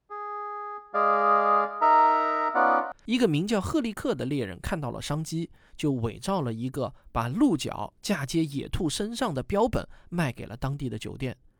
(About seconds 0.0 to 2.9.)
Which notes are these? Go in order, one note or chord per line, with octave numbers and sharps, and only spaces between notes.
G#4
G#3 G#4 D5 D#5 F5
D#4 A#4 E5 A#5
B3 C#4 D#4 F4 D5 F#5